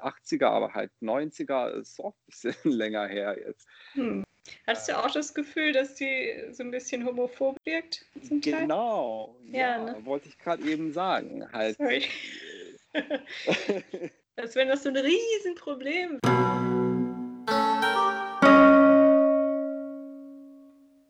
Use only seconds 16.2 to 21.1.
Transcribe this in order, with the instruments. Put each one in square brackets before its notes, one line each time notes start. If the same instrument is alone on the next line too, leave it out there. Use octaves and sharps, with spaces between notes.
[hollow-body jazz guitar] B1 B2
[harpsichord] A3 C#4 [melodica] A4
[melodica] A#4 [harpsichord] G5
[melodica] G4
[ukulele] C#4 D#5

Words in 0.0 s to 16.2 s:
80er, aber halt 90er ist auch ein bisschen länger her jetzt. Hm. Hattest du auch das Gefühl, dass die so ein bisschen homophob wirkt? Genau, ja, ja ne? wollte ich gerade eben sagen. Halt, Sorry. Als wenn das so ein Riesenproblem